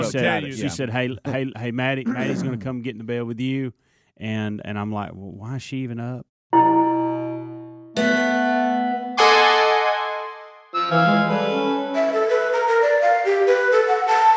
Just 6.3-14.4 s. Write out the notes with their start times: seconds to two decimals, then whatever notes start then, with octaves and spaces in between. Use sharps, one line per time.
6.53 B2 E4
7.97 A3 B3
9.17 A4 D#5 F#5 G#5 C6 D6
10.74 F3 E6
10.91 E3 F5 G#5
11.06 G#3
11.29 G3 A4 B4
11.49 C#4
11.95 E5
12.13 A4
12.29 B4
12.53 A#5
12.68 A#4
12.82 D5
13.01 F5
13.25 G4
13.46 B4
13.72 A4
13.87 F#5
14.07 A5